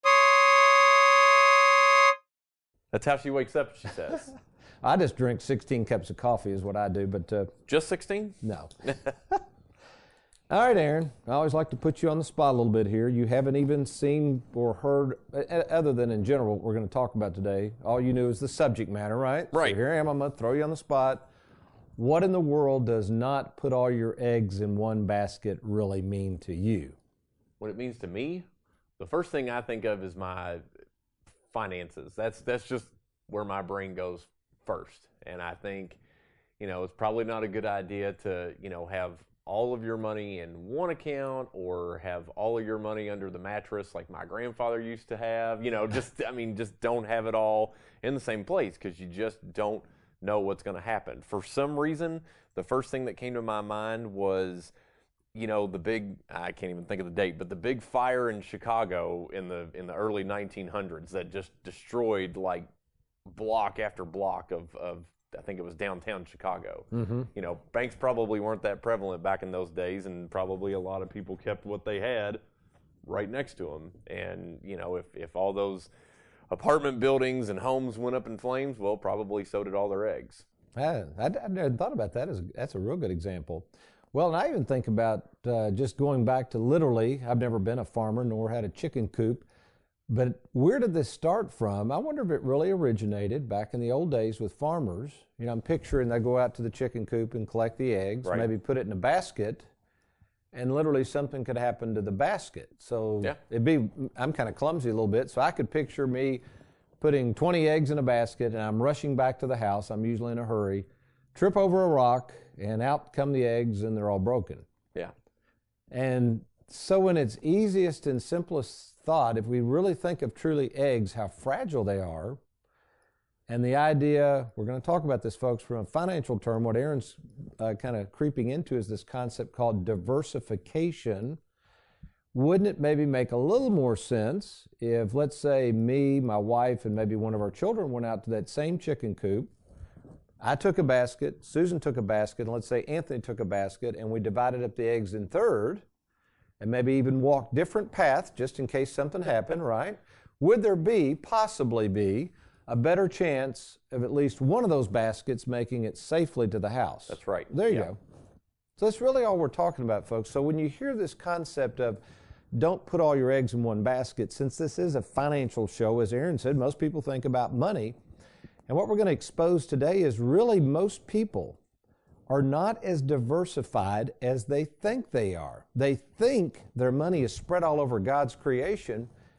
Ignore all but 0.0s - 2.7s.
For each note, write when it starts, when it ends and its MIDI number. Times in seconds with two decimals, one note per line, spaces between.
0.05 2.09 73
0.05 2.09 84
0.05 2.09 87